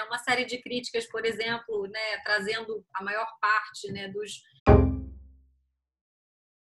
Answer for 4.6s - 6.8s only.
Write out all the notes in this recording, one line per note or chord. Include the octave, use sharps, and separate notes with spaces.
C2 F2 A2 G#3 C4 D6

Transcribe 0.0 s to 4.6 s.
Uma série de críticas, por exemplo, né, trazendo a maior parte, né, dos